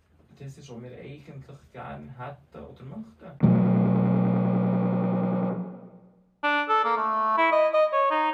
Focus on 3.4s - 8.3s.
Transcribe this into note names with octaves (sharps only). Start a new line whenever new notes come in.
B2 F3 F#3 A3
D4
A4
A#3
A3
E4
D#5
D#5
C#5
D#4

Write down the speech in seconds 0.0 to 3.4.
das ist, was wir eigentlich gerne hätten oder möchten.